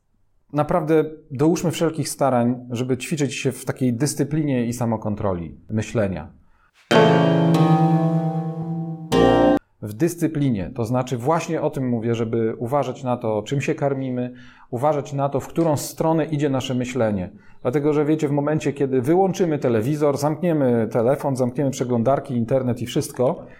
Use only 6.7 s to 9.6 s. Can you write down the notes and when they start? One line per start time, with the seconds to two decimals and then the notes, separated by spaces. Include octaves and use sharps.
6.91 A#2 C#3 E3 F3 A3 A#3 G5
7.54 D#3
9.12 A#1 A#3 C4 A#4